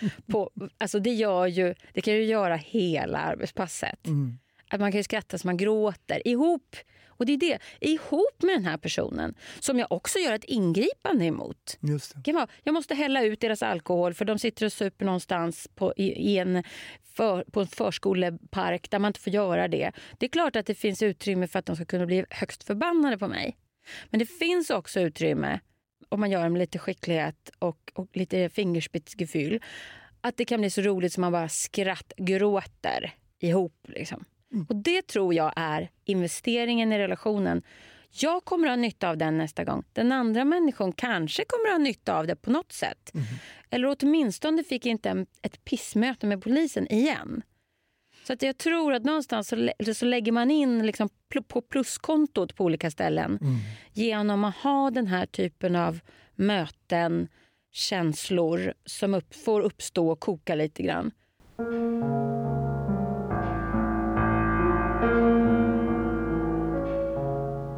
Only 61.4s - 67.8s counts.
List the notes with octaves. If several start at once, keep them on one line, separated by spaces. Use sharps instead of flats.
A#3
C#3
C#2
G3
A1
A2
A1
F3
A#3
A2
A1
E3
C#4
C#3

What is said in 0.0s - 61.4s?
På, alltså det, gör ju, det kan ju göra hela arbetspasset. Att man kan skratta så man gråter ihop. Och det är det, ihop med den här personen som jag också gör ett ingripande emot. Just det. Det kan vara, jag måste hälla ut deras alkohol för de sitter och super någonstans på, i, i en, för, på en förskolepark där man inte får göra det. Det är klart att det finns utrymme för att de ska kunna bli högst förbannade på mig. Men det finns också utrymme, om man gör det med lite skicklighet och, och lite fingerspetsgefühl, att det kan bli så roligt som man bara skrattgråter ihop. Liksom. Och det tror jag är investeringen i relationen. Jag kommer att ha nytta av den nästa gång. Den andra människan kanske kommer att ha nytta av det på något sätt. Eller åtminstone fick inte en, ett pissmöte med polisen igen. Så att jag tror att någonstans så, lä- så lägger man in liksom på pluskontot på olika ställen genom att ha den här typen av möten, känslor som upp, får uppstå och koka lite grann.